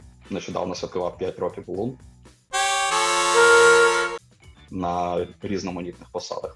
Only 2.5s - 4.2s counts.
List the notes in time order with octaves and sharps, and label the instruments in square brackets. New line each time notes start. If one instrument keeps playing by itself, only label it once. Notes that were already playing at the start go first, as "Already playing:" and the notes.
[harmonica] G4 C#5
F3 A4 C#5
[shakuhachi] A#4